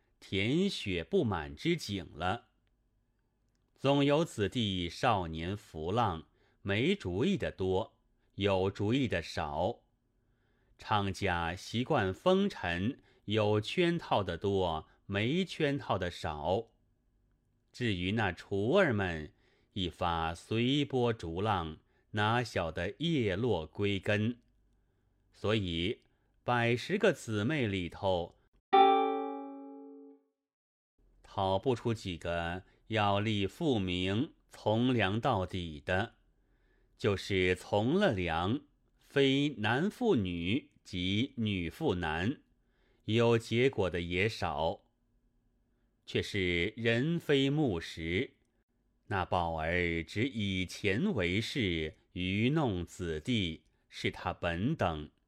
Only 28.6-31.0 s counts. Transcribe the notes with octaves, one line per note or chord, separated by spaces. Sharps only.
C#4 G4 A4 G#5